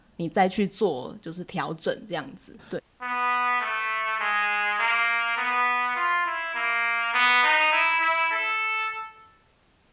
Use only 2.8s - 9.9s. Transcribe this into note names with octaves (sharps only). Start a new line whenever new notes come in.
B3
A3
G#3
A#3
B3
F4
E4
A#3
B3
D#4
E4
E4
A4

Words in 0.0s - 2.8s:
你再去做就是调整这样子，对。